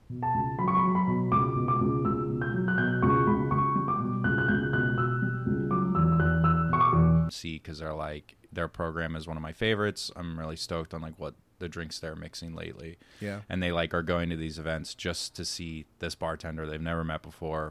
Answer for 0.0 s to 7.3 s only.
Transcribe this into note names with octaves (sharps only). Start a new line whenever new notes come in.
B2
A5
C#2
F#3 B5
C#6
B5
F#3
B5
B2
C#2 D6
B2
D6
C#2
C#2 E6
B2
G6
F#3
F#6
B2 G6
C#2 C#6
C#2 B5
C#2 C#6
G3
D6
B2
C#2 F#6
F#6
C#2 G6
B2 F#6
B2 E6
G3
C#2
F#3 D6
E2 E6
E6
E2 F#6
E2 E6
B2 C#6
D6
E2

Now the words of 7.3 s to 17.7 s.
see because they're like their program is one of my favorites. I'm really stoked on like what the drinks they're mixing lately. Yeah. And they like are going to these events just to see this bartender they've never met before